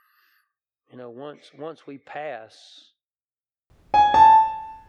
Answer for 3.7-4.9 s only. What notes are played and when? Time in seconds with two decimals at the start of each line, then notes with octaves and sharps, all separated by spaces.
3.94 G#5
4.14 A5